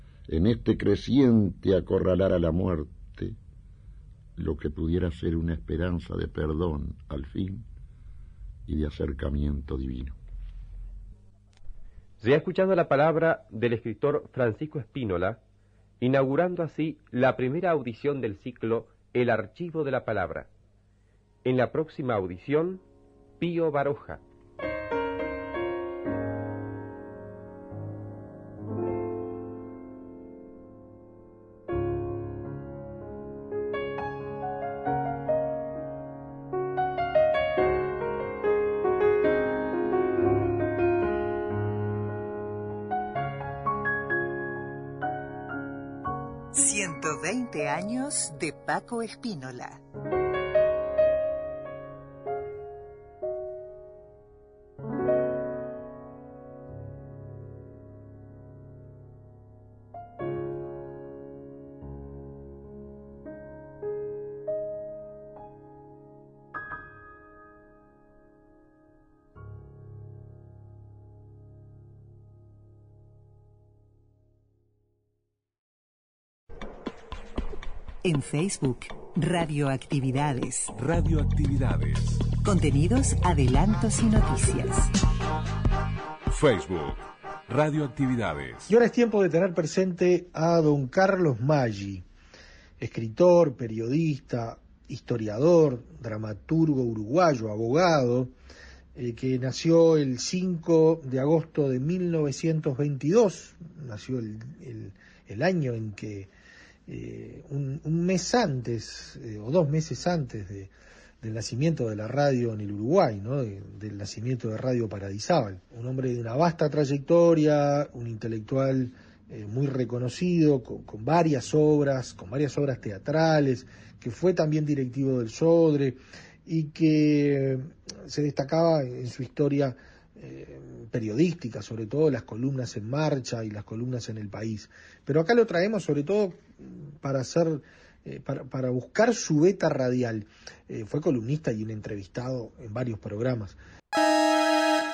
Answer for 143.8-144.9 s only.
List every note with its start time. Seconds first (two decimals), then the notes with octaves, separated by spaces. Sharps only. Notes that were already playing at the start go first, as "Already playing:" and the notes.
143.93 D#4 E5 G#5